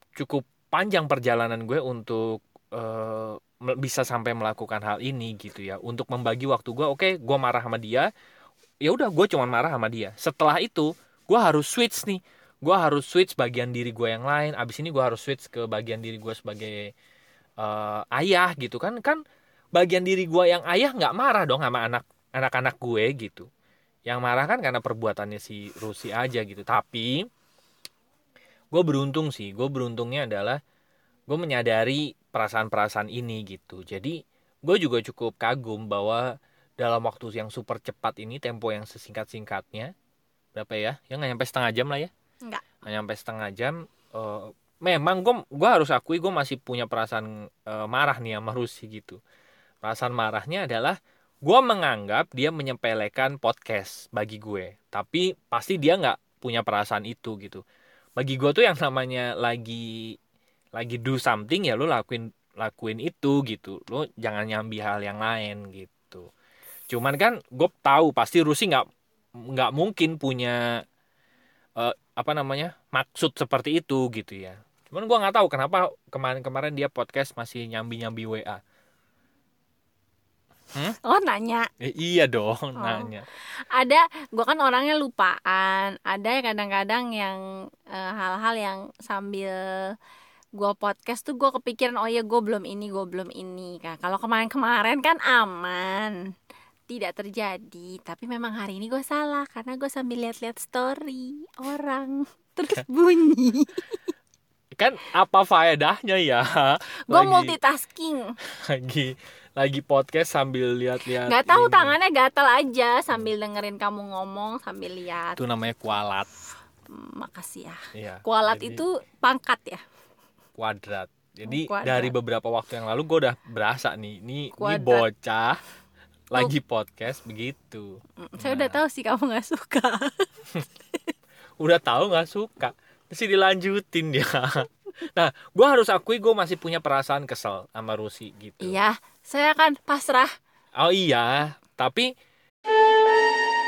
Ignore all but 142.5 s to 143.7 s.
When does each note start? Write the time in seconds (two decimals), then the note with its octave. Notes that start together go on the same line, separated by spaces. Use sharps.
142.66 A4
143.10 A#5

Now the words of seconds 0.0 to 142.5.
cukup panjang perjalanan gue untuk me- bisa sampai melakukan hal ini gitu ya. Untuk membagi waktu gue oke gue marah sama dia. Ya udah gue cuma marah sama dia. Setelah itu gue harus switch nih. Gue harus switch bagian diri gue yang lain. Abis ini gue harus switch ke bagian diri gue sebagai eh, ayah gitu kan. Kan bagian diri gue yang ayah nggak marah dong sama anak anak-anak gue gitu. Yang marah kan karena perbuatannya si Rusi aja gitu. Tapi gue beruntung sih gue beruntungnya adalah gue menyadari perasaan-perasaan ini gitu. Jadi gue juga cukup kagum bahwa dalam waktu yang super cepat ini tempo yang sesingkat-singkatnya berapa ya? Ya nggak nyampe setengah jam lah ya? Nggak. nggak nyampe setengah jam eh, memang gue gue harus akui gue masih punya perasaan eh, marah nih sama Rusi gitu. Perasaan marahnya adalah gue menganggap dia menyepelekan podcast bagi gue. Tapi pasti dia nggak punya perasaan itu gitu bagi gue tuh yang namanya lagi lagi do something ya lo lakuin lakuin itu gitu. Lo jangan nyambi hal yang lain gitu. Cuman kan gue tahu pasti Rusi nggak nggak mungkin punya eh, apa namanya maksud seperti itu gitu ya. Cuman gue nggak tahu kenapa kemarin-kemarin dia podcast masih nyambi-nyambi WA oh nanya. Eh, iya dong nanya. Ada gue kan orangnya lupaan. Ada kadang-kadang yang eh, hal-hal yang sambil gue podcast tuh gue kepikiran oh ya gue belum ini gue belum ini. Kan kalau kemarin-kemarin kan aman. Tidak terjadi. Tapi memang hari ini gue salah karena gue sambil lihat-lihat story orang. Terus bunyi. Kan apa faedahnya ya? Gue multitasking. lagi lagi podcast sambil lihat-lihat nggak tahu ini. tangannya gatal aja sambil dengerin kamu ngomong sambil lihat. Itu namanya kualat. Hmm, makasih ya. Iya, kualat jadi itu pangkat ya? Kuadrat. Jadi Oh, kuadrat. dari beberapa waktu yang lalu gue udah berasa nih ini ini Kuadrat. bocah lagi podcast begitu. Mm, saya udah tahu sih kamu nggak suka. Udah tahu nggak suka? Mesti dilanjutin dia nah gue harus akui gue masih punya perasaan kesel sama Rusi gitu. Iya saya kan pasrah. Oh iya. Tapi